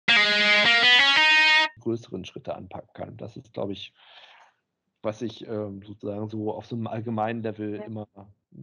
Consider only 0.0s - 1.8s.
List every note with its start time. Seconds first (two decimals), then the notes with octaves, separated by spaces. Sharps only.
0.09 A#3
0.16 G#3
0.66 A#3
0.83 B3
0.99 C#4
1.16 D#4